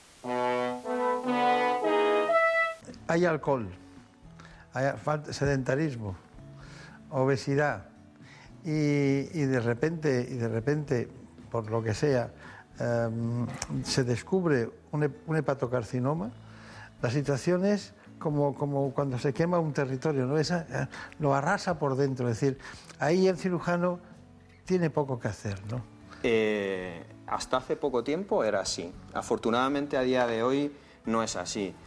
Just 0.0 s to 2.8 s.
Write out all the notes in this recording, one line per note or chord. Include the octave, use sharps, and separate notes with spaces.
B2
A3 B3
D2 D3 B3
E3 A#3 D#4 G#4 D#5
E5